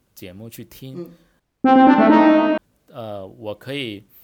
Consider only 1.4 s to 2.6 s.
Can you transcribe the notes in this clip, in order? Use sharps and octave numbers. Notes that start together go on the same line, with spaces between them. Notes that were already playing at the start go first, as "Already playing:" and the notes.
C4
C4
D4
A3
D#4